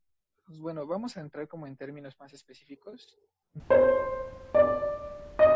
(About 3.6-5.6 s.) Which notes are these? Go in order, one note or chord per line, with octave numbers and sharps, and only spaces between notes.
C5
D5
D#5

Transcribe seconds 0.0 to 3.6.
pues bueno, vamos a entrar como en términos más específicos